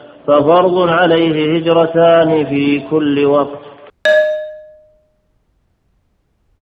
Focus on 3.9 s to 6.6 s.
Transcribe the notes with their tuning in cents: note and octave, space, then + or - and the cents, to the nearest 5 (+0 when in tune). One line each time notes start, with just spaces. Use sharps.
D#5 -20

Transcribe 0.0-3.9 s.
ففرض عليه هجرتان في كل وقت.